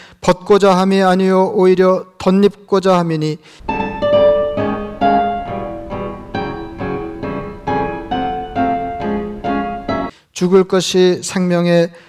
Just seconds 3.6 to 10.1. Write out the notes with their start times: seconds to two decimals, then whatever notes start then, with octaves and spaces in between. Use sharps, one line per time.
3.68 F2 D3 G3 A5
3.80 A5
4.02 D5
4.13 F2 D3 G3 D5
4.57 D#2 D#3 G#3 C#4 D#5
5.01 D#2 D#3 G#3 C#4 F5
5.45 E2 B2 G3
5.90 E2 B2 G3
6.34 E2 C#3 F#3 G5
6.78 E2 C#3 F#3
7.23 F2 C#3 E3 G3
7.67 F2 C#3 E3 G3 G#5
8.11 C3 F3 A3 C4 F#5
8.55 C3 F3 A3 C4 F5
9.00 D3 F3 G#3 C#4
9.44 D3 F3 G#3 C#4 F5
9.88 D3 F#3 A#3 C#4 E5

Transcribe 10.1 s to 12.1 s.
죽을 것이 생명에